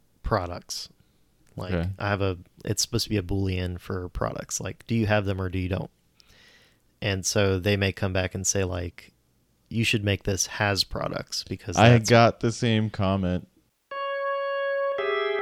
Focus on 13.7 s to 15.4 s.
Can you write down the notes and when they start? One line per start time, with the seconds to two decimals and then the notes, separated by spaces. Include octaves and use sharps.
13.91 C#5
14.98 G4 G#4 E5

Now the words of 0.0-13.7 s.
products, like Okay. I have a, it's supposed to be a boolean for products. Like, do you have them or do you don't? And so they may come back and say like, you should make this has products because I got the same comment.